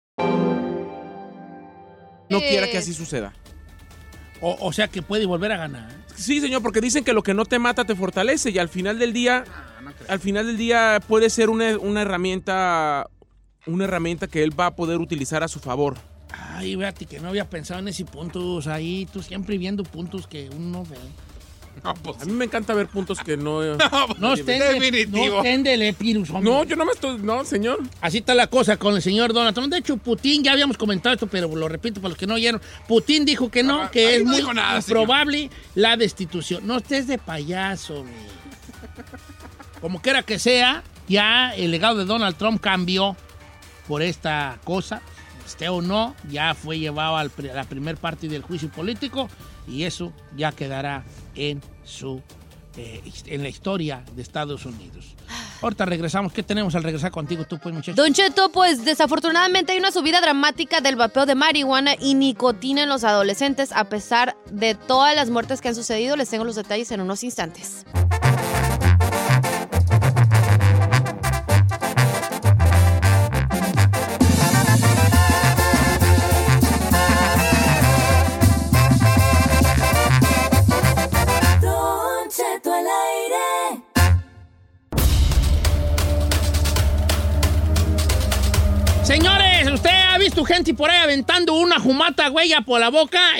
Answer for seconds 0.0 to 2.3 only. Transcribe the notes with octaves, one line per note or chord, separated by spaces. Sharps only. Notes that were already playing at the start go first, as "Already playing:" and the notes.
E2 G2 F3 G5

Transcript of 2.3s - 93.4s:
no quiera que así suceda. O, o sea que puede volver a ganar. Sí, señor, porque dicen que lo que no te mata te fortalece y al final del día, al final del día puede ser una, una herramienta, una herramienta que él va a poder utilizar a su favor. Ay, fíjate que no había pensado en ese puntos ahí, tú siempre viendo puntos que uno ve. pues, A mí me encanta ver puntos que no. No estén de- no estén de lepirus, hombre. No, yo no me estoy. No, señor. Así está la cosa con el señor Donald Trump. De hecho, Putin, ya habíamos comentado esto, pero lo repito para los que no oyeron. Putin dijo que no, Ah, que ahí es no muy nada, señor. improbable la destitución. No estés de payaso, mi. Como quiera que sea, ya el legado de Donald Trump cambió por esta cosa. Esté o no, ya fue llevado a la primer parte del juicio político y eso ya quedará en su eh, en la historia de Estados Unidos. Ahorita regresamos. ¿Qué tenemos al regresar contigo tú, pues, muchacho? Don Cheto, pues desafortunadamente hay una subida dramática del vapeo de marihuana y nicotina en los adolescentes a pesar de todas las muertes que han sucedido. Les tengo los detalles en unos instantes. Señores, usted ha visto gente por ahí aventando una jumata huella por la boca.